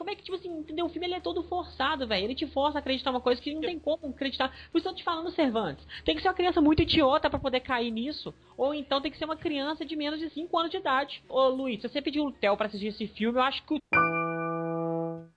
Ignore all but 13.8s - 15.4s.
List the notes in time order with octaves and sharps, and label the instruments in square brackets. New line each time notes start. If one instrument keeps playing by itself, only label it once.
[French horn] E3 [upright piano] D6 F#6 D7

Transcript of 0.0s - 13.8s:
Como é que, tipo assim, entendeu? O filme ele é todo forçado, velho. Ele te força a acreditar uma coisa que não tem como acreditar. Por isso eu tô te falando, Cervantes. Tem que ser uma criança muito idiota pra poder cair nisso. Ou então tem que ser uma criança de menos de 5 anos de idade. Ô, Luiz, se você pedir o Theo pra assistir esse filme, eu acho que o